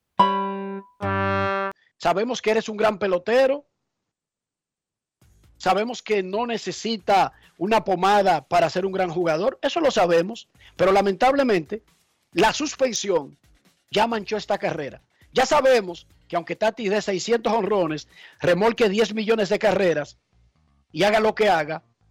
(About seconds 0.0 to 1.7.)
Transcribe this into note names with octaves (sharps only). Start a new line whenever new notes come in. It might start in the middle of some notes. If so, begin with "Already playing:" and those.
G3 C#5 B5
G2 G3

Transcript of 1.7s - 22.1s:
Sabemos que eres un gran pelotero. Sabemos que no necesita una pomada para ser un gran jugador. Eso lo sabemos. Pero lamentablemente, la suspensión ya manchó esta carrera. Ya sabemos que aunque Tati de 600 honrones, remolque 10 millones de carreras y haga lo que haga,